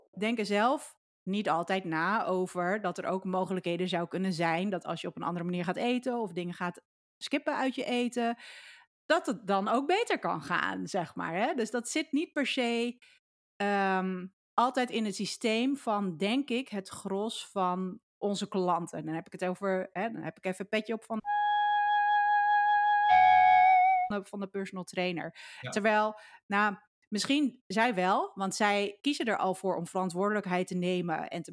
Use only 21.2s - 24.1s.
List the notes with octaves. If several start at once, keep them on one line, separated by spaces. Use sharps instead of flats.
G#5
F#5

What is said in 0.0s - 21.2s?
denken zelf niet altijd na over dat er ook mogelijkheden zou kunnen zijn dat als je op een andere manier gaat eten of dingen gaat skippen uit je eten, dat het dan ook beter kan gaan, zeg maar. Hè? Dus dat zit niet per se ehm, altijd in het systeem van, denk ik, het gros van onze klanten. En dan heb ik het over, hè, dan heb ik even een petje op van